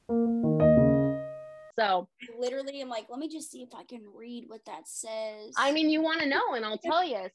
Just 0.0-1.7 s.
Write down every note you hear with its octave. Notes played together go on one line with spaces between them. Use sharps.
A#3
A#3
D#3
D#2 D#5
C#3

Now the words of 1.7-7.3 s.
So literally, I'm like, let me just see if I can read what that says. I mean, you want to know, and I'll tell you.